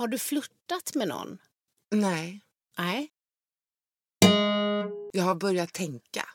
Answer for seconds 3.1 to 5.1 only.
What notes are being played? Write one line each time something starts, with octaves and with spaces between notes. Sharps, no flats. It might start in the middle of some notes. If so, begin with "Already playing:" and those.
G#3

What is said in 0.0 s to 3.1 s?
Har du flörtat med någon? Nej, Nej.